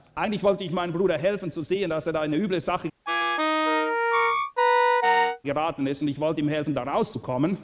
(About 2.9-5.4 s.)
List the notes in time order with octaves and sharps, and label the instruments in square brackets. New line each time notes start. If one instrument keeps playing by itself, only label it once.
[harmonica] G#5 D6
D#4
[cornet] A#4
[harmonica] C#6 D6
[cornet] B4 [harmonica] A#5
[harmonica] A#4 F#5 [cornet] A#5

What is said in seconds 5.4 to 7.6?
geraten ist und ich wollte ihm helfen, da rauszukommen.